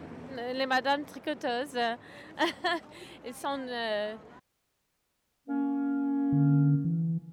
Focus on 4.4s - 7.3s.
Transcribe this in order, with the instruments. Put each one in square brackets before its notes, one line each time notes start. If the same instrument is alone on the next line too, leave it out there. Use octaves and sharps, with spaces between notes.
[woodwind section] A#3 C#4
[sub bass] D3
E3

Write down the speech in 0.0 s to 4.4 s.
les madames tricoteuses. elles, sont, euh,